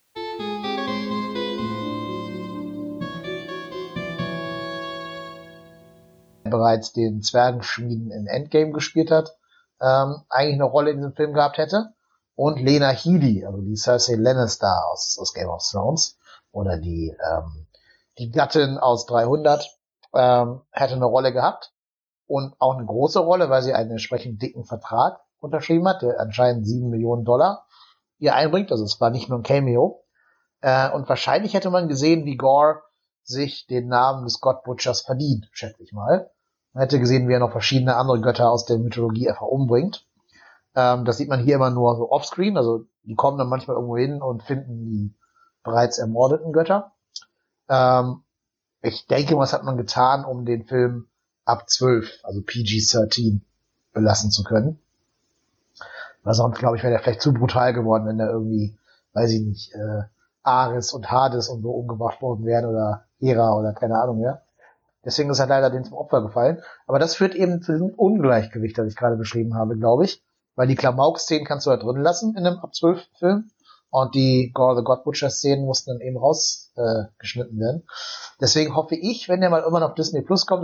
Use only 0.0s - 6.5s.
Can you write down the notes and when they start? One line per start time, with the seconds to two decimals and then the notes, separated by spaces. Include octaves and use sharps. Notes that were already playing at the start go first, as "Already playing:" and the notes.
0.16 F4 A4
0.39 G#3 G#4
0.64 C4 G4
0.77 C#5
0.87 G#3 C5
1.10 G#3 C5
1.34 F4 B4
1.58 A2 C5
1.82 D4
2.06 F#3
2.30 F#3
2.53 D4
2.77 D4
3.01 E3 C#5
3.24 F#4 D5
3.48 F#4 C#5
3.71 F#4 C5
3.96 E3 D5
4.19 E3 C#5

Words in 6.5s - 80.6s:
bereits den Zwergenschmieden in Endgame gespielt hat, ähm, eigentlich eine Rolle in diesem Film gehabt hätte. Und Lena Headey, also die Cersei Lannister aus, aus Game of Thrones, oder die, ähm, die Gattin aus 300, ähm, hätte eine Rolle gehabt und auch eine große Rolle, weil sie einen entsprechend dicken Vertrag unterschrieben hat, der anscheinend sieben Millionen Dollar ihr einbringt. Also es war nicht nur ein Cameo. Äh, und wahrscheinlich hätte man gesehen, wie Gore sich den Namen des God Butchers verdient, schätze ich mal. Man hätte gesehen, wie er noch verschiedene andere Götter aus der Mythologie einfach umbringt. Ähm, das sieht man hier immer nur so offscreen, also die kommen dann manchmal irgendwo hin und finden die bereits ermordeten Götter. Ähm, ich denke, was hat man getan, um den Film ab 12, also PG-13, belassen zu können. Weil sonst, glaube ich, wäre der vielleicht zu brutal geworden, wenn da irgendwie, weiß ich nicht, äh, Ares und Hades und so umgebracht worden wären oder Hera oder keine Ahnung mehr. Deswegen ist er leider den zum Opfer gefallen. Aber das führt eben zu diesem Ungleichgewicht, das ich gerade beschrieben habe, glaube ich. Weil die Klamauk-Szenen kannst du da drin lassen in einem ab 12 Film. Und die Gore the God Butcher Szenen mussten dann eben rausgeschnitten äh, werden. Deswegen hoffe ich, wenn der mal immer noch Disney Plus kommt